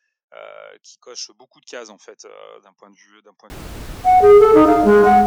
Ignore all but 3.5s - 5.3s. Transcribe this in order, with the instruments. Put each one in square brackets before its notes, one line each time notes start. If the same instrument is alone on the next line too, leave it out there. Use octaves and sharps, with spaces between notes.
[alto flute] F#5
G#4
A4
D#4
F5
G#3
F#5